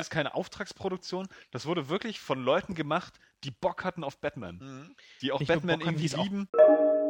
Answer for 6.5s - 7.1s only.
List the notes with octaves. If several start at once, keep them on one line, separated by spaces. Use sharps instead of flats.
D4 G#4 A#4 D#5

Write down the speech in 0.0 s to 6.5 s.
ist keine Auftragsproduktion. Das wurde wirklich von Leuten gemacht, die Bock hatten auf Batman. Mhm. Die auch nicht Batman irgendwie es auch lieben.